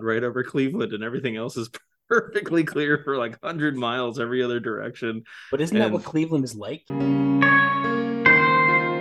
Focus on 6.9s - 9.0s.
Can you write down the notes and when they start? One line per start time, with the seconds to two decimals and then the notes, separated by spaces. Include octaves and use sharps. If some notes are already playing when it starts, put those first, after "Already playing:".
Already playing: C#3 G3 A#3
7.00 C#4
7.42 C#4 C#5
7.84 A#3
8.26 D#3 C5
8.68 F4